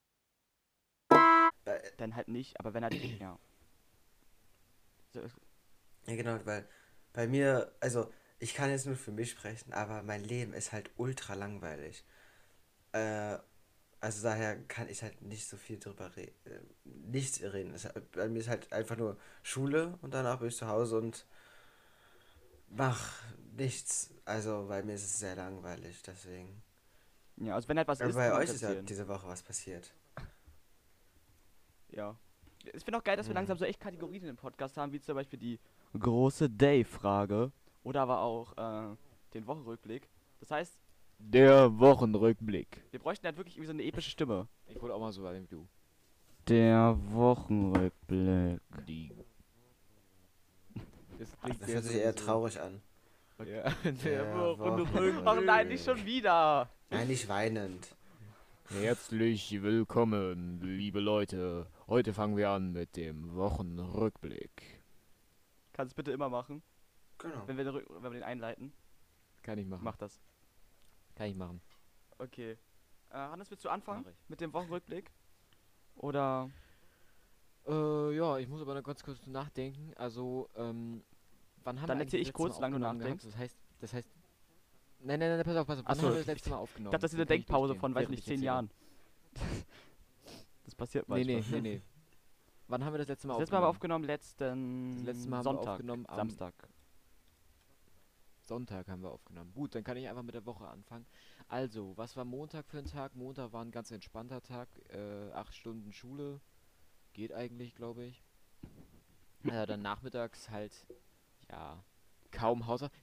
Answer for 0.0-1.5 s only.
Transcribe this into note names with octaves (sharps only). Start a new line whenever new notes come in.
E4 B5 C6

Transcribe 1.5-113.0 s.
Äh, Dann halt nicht, aber wenn halt, ja. So, Ja, genau, weil bei mir, also ich kann jetzt nur für mich sprechen, aber mein Leben ist halt ultra langweilig. Äh, also daher kann ich halt nicht so viel drüber reden. Äh, nichts reden. Es, bei mir ist halt einfach nur Schule und danach bin ich zu Hause und mach nichts. Also bei mir ist es sehr langweilig, deswegen. ja, also wenn halt was Aber ist, bei euch ist ja diese Woche was passiert. Ja. Ich finde auch geil, dass wir Mhm. langsam so echt Kategorien in dem Podcast haben, wie zum Beispiel die große Day-Frage oder aber auch äh, den Wochenrückblick. Das heißt, Der Wochenrückblick. wir bräuchten halt wirklich irgendwie so eine epische Stimme. Ich wollte auch mal so sein wie du. Der Wochenrückblick. Die. Das klingt Das sehr hört sich eher so- traurig an. Ja, der Der Wochenrückblick. Ach nein, nicht schon wieder. Nein, nicht weinend. Herzlich willkommen, liebe Leute. Heute fangen wir an mit dem Wochenrückblick. Kannst du bitte immer machen, Genau. wenn wir, den, wenn wir den einleiten. Kann ich machen. Mach das. Kann ich machen. Okay. Äh, Hannes, willst du anfangen mit dem Wochenrückblick? Oder Äh, ja, ich muss aber noch ganz kurz nachdenken. Also, ähm, wann haben Dann eigentlich ich das kurz, aufgenommen nachdenkst. gehabt? Das heißt, das heißt. Nein, nein, nein, pass auf, pass auf. Wann so, haben wir das ich- letzte Mal aufgenommen? ich dachte, das ist eine Denkpause von, weiß nicht, ich zehn. Jahren. das passiert Nee, manchmal. nee, nee, nee. Wann haben wir das letzte Mal Das letzte Mal haben wir aufgenommen? aufgenommen letzten Das letzte Mal haben wir Sonntag, aufgenommen am- Samstag. Sonntag haben wir aufgenommen. Gut, dann kann ich einfach mit der Woche anfangen. Also, was war Montag für ein Tag? Montag war ein ganz entspannter Tag. Äh, acht Stunden Schule. Geht eigentlich, glaube ich. Äh, dann nachmittags halt, ja, kaum Hausaufgaben.